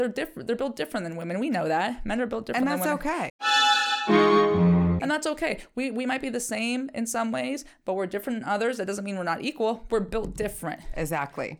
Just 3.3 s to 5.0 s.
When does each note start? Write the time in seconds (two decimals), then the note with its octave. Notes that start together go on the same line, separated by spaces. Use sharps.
3.42 G#5 E6 F#6 A6
4.08 E3 G#3 D#4 F4 C#6
4.53 F2